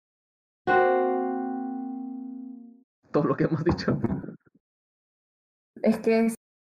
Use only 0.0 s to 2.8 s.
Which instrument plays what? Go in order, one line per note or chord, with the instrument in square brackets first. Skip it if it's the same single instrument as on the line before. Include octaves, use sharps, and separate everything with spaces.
[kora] A#3 C4 F#4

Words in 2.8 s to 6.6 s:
todo lo que hemos dicho. Es que es-